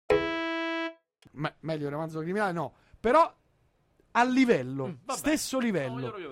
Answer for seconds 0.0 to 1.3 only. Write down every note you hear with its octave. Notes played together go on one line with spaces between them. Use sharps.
E2 E4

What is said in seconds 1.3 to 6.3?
me- meglio il romanzo criminale, no. Però a livello, Mm, stesso livello.